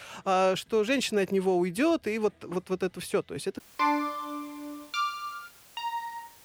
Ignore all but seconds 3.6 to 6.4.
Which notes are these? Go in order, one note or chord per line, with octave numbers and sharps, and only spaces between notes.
D4 C6 D6
D6 F6
A#5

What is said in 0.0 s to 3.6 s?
а, что женщина от него уйдет, и вот, вот, вот это все, то есть это